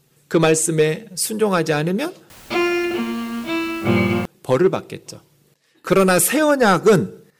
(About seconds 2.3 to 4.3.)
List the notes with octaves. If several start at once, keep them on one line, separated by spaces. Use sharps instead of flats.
F4
A#3
E4
G2 A#2 F3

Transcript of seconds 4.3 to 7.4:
벌을 받겠죠. 그러나 새 언약은